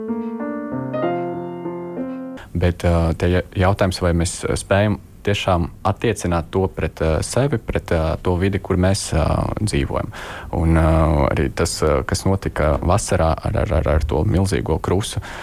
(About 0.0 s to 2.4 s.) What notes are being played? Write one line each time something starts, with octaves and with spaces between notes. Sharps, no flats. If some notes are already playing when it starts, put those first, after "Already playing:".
Already playing: A3
A#3
D4
C3
D#5
F3 F5
F3
F3
C4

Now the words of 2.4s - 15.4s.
Bet tie jautājums, vai mēs spējam tiešām attiecināt to pret uh, sevi, pret uh, to vidi, kur mēs uh, dzīvojam. Un uh, arī tas, uh, kas notika vasarā ar, ar, ar, ar to milzīgo krusu,